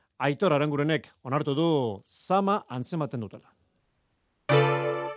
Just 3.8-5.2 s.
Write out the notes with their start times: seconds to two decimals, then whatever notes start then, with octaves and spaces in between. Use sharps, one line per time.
4.49 C#3 F4 A4 B4 D5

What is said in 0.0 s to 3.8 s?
Aitor arangurenek onartu du zama antzematen dutela.